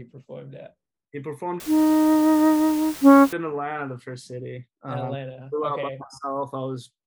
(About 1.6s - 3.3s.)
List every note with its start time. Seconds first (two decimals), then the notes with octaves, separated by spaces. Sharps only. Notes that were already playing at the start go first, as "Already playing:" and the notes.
1.67 D#4
3.03 C#4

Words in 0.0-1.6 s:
performed at? He performed